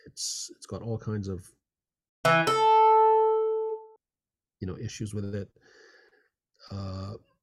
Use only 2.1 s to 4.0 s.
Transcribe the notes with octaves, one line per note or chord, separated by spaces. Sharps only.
E3
A4